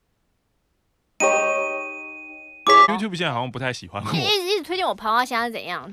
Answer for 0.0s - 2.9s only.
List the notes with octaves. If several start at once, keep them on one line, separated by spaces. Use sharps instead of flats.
D#4 G4 C#5 D#7
E4 G#4 C#5 D6 B6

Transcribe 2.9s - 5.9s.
YouTube 现在好像不太喜欢我，一直一直推荐我爬花虾是怎样？